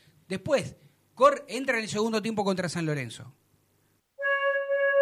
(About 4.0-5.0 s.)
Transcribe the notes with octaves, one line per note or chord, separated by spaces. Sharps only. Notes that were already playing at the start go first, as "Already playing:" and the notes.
C#5
C#5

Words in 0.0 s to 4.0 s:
Después, cor- entra en el segundo tiempo contra San Lorenzo